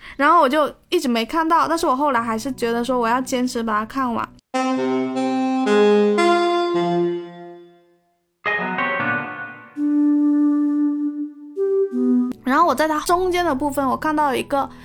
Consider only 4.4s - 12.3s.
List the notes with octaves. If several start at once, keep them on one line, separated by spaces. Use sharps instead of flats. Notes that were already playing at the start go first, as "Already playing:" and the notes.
C4
C3
C4
G#3
F4
F3
G#4 D#5 G#5
F#3 B3
C4 G4 C#5
A#2 D3 A#3 B3 D4
D4
G4
B3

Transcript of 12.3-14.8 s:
然后我在它中间的部分，我看到一个，